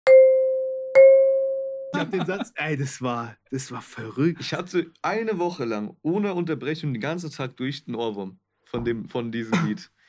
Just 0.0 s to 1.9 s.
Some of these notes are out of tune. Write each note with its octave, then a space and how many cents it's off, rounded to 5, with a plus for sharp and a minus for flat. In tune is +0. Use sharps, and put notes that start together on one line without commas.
C5 +0
C5 +45